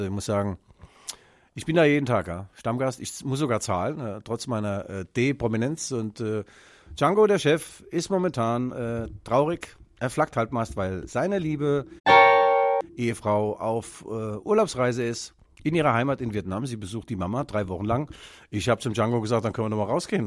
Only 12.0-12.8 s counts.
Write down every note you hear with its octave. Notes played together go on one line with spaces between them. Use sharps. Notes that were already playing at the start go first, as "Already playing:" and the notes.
A#4 C#5 G5 A5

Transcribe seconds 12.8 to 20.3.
Ehefrau auf äh, Urlaubsreise ist. In ihrer Heimat in Vietnam. Sie besucht die Mama drei Wochen lang. Ich habe zum Django gesagt, dann können wir noch mal rausgehen.